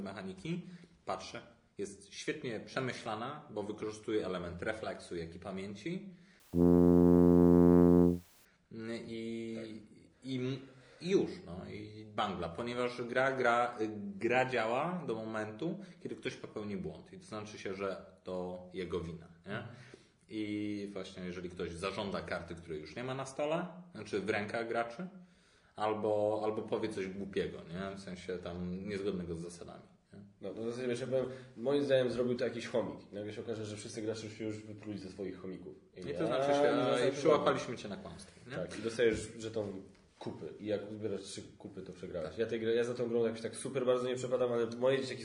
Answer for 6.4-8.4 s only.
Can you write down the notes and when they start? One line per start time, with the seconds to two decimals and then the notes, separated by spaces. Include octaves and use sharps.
6.55 F2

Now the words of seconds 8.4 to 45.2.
Yy, i, i, i już, no i bangla, ponieważ gra, gra, gra działa do momentu, kiedy ktoś popełni błąd i to znaczy się, że to jego wina, nie? I właśnie jeżeli ktoś zażąda karty, której już nie ma na stole, znaczy w rękach graczy, albo, albo powie coś głupiego, nie? W sensie tam niezgodnego z zasadami. No, no zasadzie wiesz, ja powiem, moim zdaniem zrobił to jakiś chomik. I Nagle się okaże, że wszyscy gracze się już wypruli ze swoich chomików. I to ja- znaczy i się, zasadzie- i przyłapaliśmy cię na kłamstwie, nie? Tak, i dostajesz żeton kupy. I jak zbierasz trzy kupy, to przegrałeś. Ja, tej, ja za tą grą jakoś tak super bardzo nie przepadam, ale moje dzieciaki